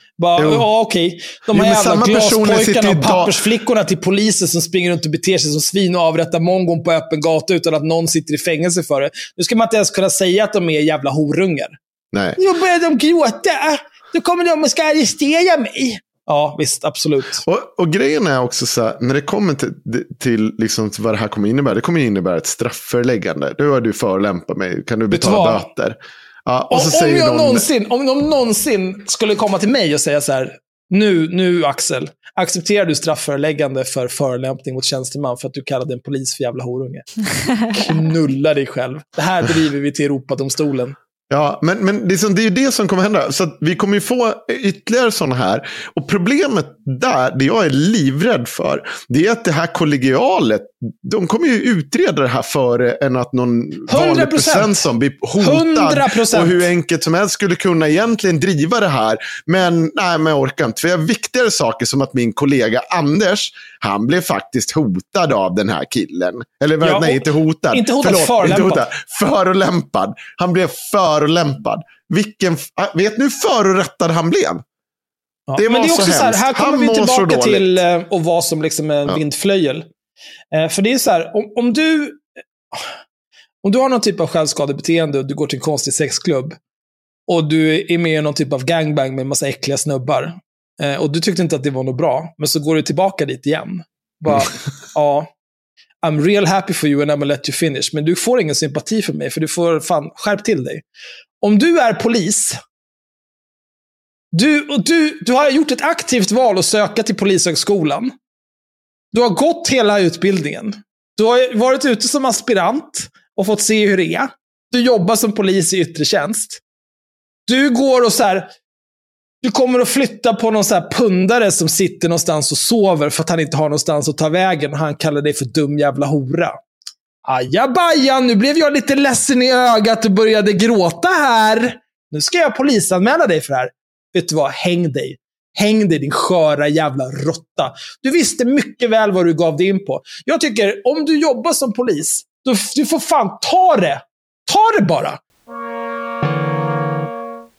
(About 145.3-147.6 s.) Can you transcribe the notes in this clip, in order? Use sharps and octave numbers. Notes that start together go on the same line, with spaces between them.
A#3 C#5
D3 E3